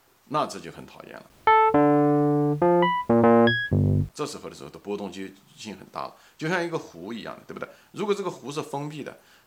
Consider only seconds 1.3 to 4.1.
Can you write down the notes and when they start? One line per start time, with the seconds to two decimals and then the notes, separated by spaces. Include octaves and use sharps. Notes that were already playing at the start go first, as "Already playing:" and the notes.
1.47 A4
1.74 D3
2.62 F3
2.82 B5
3.10 A#2
3.23 A#2
3.47 G#6
3.72 G1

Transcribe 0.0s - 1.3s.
那这就很讨厌了。